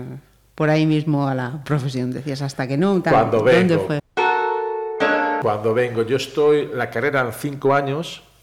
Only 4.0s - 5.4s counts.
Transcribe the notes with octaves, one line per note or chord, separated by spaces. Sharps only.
F#4 A4 A#4
G#3 A#3 D4 A4 C#5